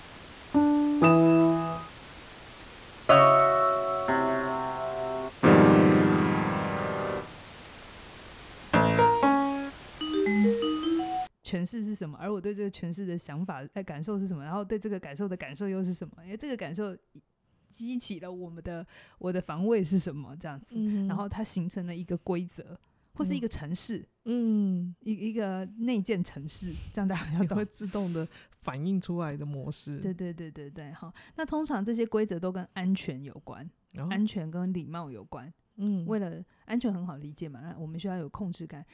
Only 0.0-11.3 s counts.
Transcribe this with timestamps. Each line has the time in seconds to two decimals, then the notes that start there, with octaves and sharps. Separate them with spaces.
0.54 D4
1.02 E3 E4 D#6 E7
3.09 C#3 F#4 C#5 D#5 E5
4.08 C3
5.43 F2 G#2 B2 D#3 F3 G3
8.73 A1
8.99 A#4
9.23 C#4
10.01 D#4
10.14 G4
10.26 G#3
10.44 A#4
10.62 D#4
10.83 E4
10.99 F#5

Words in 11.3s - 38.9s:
诠释是什么？而我对这个诠释的想法、哎，感受是什么？然后对这个感受的感受又是什么？因为这个感受激起了我们的我的防卫是什么？这样子，嗯、然后它形成了一个规则，或是一个城市，嗯，一一个内建城市，这样大家要会自动的反映出来的模式。对对对对对，好。那通常这些规则都跟安全有关，哦、安全跟礼貌有关。嗯，为了安全很好理解嘛，那我们需要有控制感。